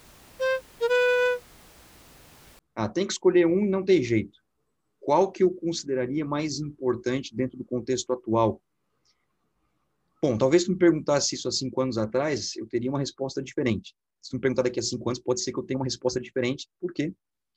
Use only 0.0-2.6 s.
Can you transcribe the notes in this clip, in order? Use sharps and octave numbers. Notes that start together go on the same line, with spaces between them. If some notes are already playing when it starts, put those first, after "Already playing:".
C5
A#4
B4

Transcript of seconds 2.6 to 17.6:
ah, tem que escolher um e não tem jeito qual que eu consideraria mais importante dentro do contexto atual? Bom, talvez se me perguntasse isso há cinco anos atrás, eu teria uma resposta diferente. Se me perguntar daqui a cinco anos, pode ser que eu tenha uma resposta diferente, porque